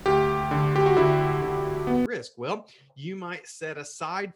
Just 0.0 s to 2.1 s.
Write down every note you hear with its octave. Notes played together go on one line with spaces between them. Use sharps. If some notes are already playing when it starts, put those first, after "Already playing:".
D2 G4
D3
G4
F#4
D3 E4
D3
B3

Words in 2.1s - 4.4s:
risk? Well, you might set aside